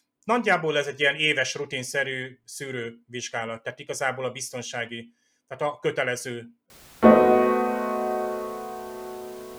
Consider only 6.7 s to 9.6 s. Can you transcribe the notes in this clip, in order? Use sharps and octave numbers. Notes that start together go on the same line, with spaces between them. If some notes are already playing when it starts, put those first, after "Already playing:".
A3 B3 F#4 C5 D#5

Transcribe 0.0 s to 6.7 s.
Nagyjából ez egy ilyen éves rutinszerű szűrővizsgálat, tehát igazából a biztonsági tehát a kötelező